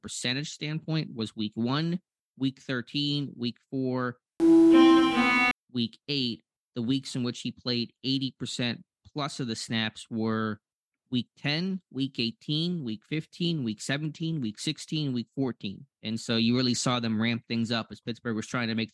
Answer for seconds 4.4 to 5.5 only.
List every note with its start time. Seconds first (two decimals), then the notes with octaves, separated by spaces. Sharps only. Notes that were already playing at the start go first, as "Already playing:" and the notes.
Already playing: E3
4.71 C4
5.12 B3